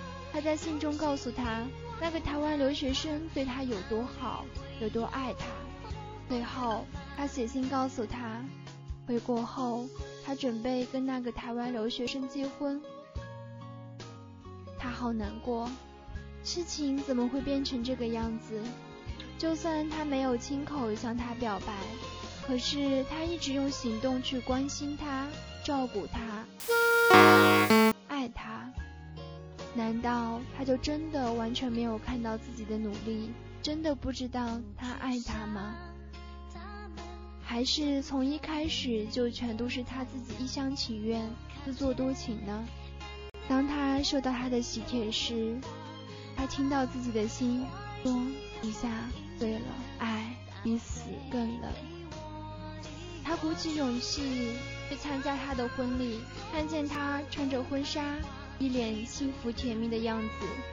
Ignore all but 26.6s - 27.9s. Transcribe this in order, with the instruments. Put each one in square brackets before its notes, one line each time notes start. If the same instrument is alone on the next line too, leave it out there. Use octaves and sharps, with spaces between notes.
[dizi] A#4
[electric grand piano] G#2 F#4
A3